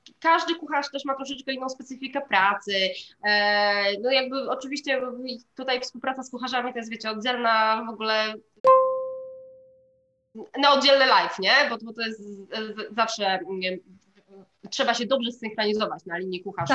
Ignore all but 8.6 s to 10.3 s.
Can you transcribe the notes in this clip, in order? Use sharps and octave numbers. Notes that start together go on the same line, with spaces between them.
C5 C6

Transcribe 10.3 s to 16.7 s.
na oddzielny live, nie, bo, bo to jest zawsze trzeba się dobrze zsynchronizować na linii kucharza.